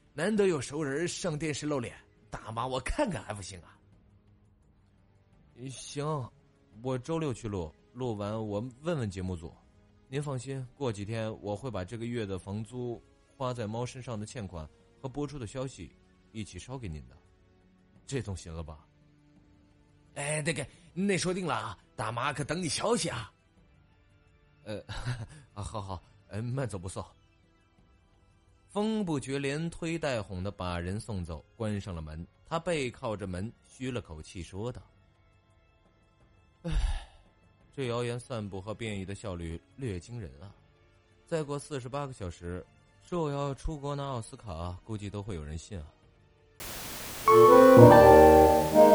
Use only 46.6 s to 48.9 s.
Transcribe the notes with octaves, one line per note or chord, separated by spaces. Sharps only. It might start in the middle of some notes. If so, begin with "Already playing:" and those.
A#2 A4 C#6
C4 B4
E2 A#2 D4 D#4
D#2 D#3 D5 G5 A5
G#3 A#3 D#4